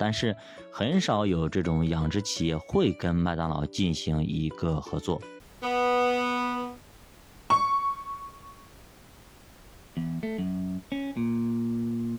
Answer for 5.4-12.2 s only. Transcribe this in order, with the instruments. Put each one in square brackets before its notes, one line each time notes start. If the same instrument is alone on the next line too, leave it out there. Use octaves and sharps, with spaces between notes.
[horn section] B3
[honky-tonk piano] C#6
[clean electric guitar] E2
A3
F#2
C#4
A#2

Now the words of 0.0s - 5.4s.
但是很少有这种养殖企业会跟麦当劳进行一个合作，